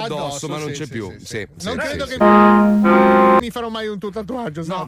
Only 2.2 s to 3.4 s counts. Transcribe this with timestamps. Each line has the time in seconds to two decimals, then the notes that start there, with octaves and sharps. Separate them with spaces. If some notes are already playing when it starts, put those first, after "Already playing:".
Already playing: G#3 A#3 F4 G#4 D#5
2.83 F#2 F3 C4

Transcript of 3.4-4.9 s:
mi farò mai un tuo tatuaggio, no.